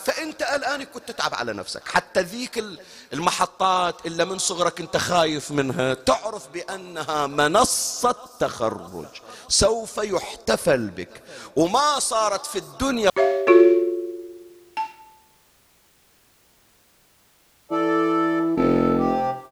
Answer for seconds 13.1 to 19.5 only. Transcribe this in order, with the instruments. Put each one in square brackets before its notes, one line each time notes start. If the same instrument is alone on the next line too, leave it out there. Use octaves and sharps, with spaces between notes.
[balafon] G4 C#5 E5 F5
F4 F#4 A4 C#5
A5
[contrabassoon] E3 [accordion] A4 D5
[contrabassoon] F1 [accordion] F3 A4
[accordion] C3 G4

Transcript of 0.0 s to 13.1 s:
فأنت الآن كنت تتعب على نفسك. حتى ذيك المحطات الا من صغرك انت خايف منها تعرف بأنها منصة تخرج. سوف يحتفل بك. وما صارت في الدنيا